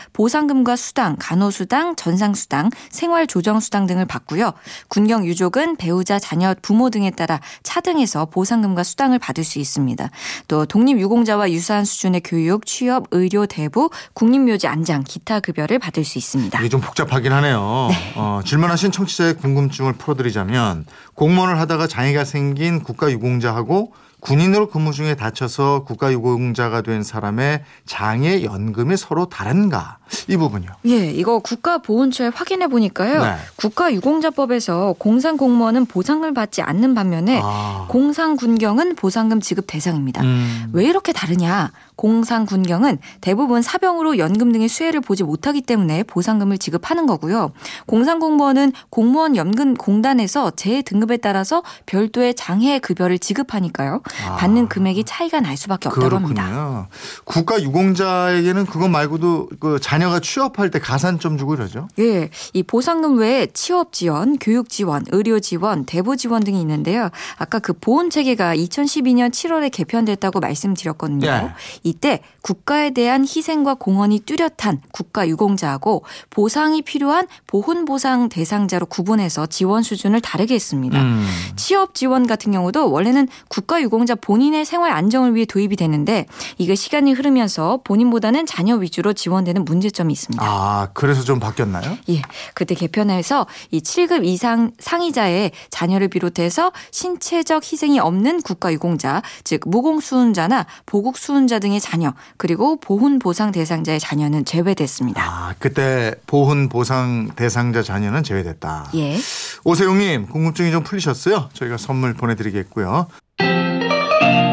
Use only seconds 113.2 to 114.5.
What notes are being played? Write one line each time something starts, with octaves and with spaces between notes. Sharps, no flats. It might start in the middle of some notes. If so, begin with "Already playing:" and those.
F3 C4 G4
A#4
D5
D5
D#5
C3 F3 A#3 D4 F5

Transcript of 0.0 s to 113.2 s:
보상금과 수당, 간호수당, 전상수당, 생활조정수당 등을 받고요. 군경 유족은 배우자, 자녀, 부모 등에 따라 차등해서 보상금과 수당을 받을 수 있습니다. 또 독립유공자와 유사한 수준의 교육, 취업, 의료, 대부, 국립묘지 안장, 기타 급여를 받을 수 있습니다. 이게 좀 복잡하긴 하네요. 어, 질문하신 청취자의 궁금증을 풀어드리자면 공무원을 하다가 장애가 생긴 국가유공자하고 군인으로 근무 중에 다쳐서 국가유공자가 된 사람의 장애 연금이 서로 다른가 이 부분이요. 예, 이거 국가보훈처에 확인해 보니까요. 네. 국가유공자법에서 공상공무원은 보상을 받지 않는 반면에 아. 공상군경은 보상금 지급 대상입니다. 음. 왜 이렇게 다르냐? 공상군경은 대부분 사병으로 연금 등의 수혜를 보지 못하기 때문에 보상금을 지급하는 거고요. 공상공무원은 공무원 연금 공단에서 제등 급에 따라서 별도의 장애 급여를 지급하니까요. 아. 받는 금액이 차이가 날 수밖에 없다고 합니다. 그렇군요. 국가 유공자에게는 그것 말고도 그 자녀가 취업할 때 가산점 주고 이러죠. 예, 이 보상금 외에 취업 지원, 교육 지원, 의료 지원, 대부 지원 등이 있는데요. 아까 그 보훈 체계가 2012년 7월에 개편됐다고 말씀드렸거든요. 예. 이때 국가에 대한 희생과 공헌이 뚜렷한 국가 유공자하고 보상이 필요한 보훈 보상 대상자로 구분해서 지원 수준을 다르게 했습니다. 음. 취업 지원 같은 경우도 원래는 국가 유공자 본인의 생활 안정을 위해 도입이 되는데 이게 시간이 흐르면서 본인보다는 자녀 위주로 지원되는 문제점이 있습니다. 아 그래서 좀 바뀌었나요? 예, 그때 개편해서 이 7급 이상 상위자의 자녀를 비롯해서 신체적 희생이 없는 국가 유공자, 즉 무공수훈자나 보국 수훈자 등의 자녀, 그리고 보훈 보상 대상자의 자녀는 제외됐습니다. 아 그때 보훈 보상 대상자 자녀는 제외됐다. 예. 오세용님 궁금증이 좀 풀리셨어요? 저희가 선물 보내드리겠고요.